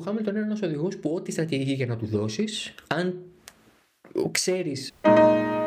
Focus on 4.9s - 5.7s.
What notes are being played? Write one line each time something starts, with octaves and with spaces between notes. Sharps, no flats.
A#2 G#3 D#4
D#4